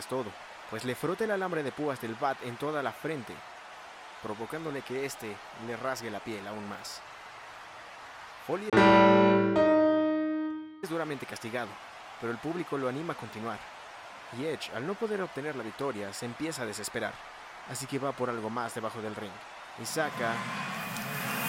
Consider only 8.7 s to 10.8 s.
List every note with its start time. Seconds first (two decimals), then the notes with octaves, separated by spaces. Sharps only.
8.73 A2 G3
9.56 D#4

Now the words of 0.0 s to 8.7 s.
es todo, pues le frota el alambre de púas del bat en toda la frente, provocándole que éste le rasgue la piel aún más. Foley